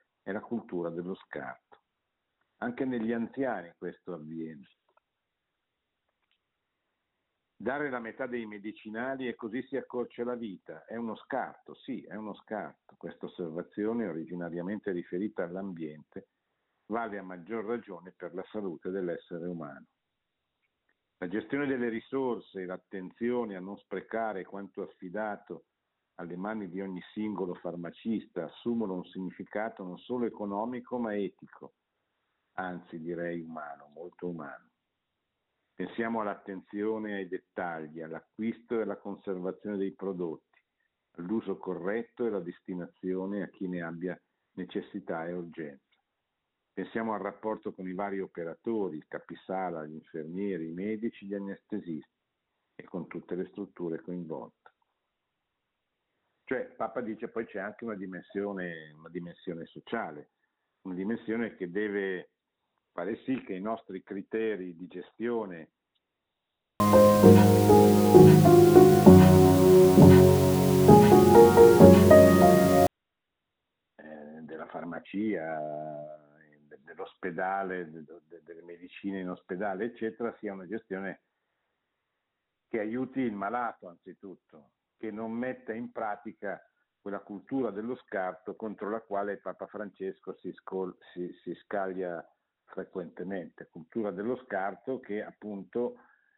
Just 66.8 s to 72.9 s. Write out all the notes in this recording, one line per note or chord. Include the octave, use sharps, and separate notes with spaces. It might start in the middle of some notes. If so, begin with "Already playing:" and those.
Already playing: G#2 D#5 C6
C5
G#2 F#3 A#4
G#4
G#2 D#3 F#3 F#4
F4
F#4
F#2 D#3 F#3
F#2 C#3 F#3
A#2 F3 G#3 G#4
F#4
A#4
A#4
F#2 F3 G#3 C#5
D#5
F5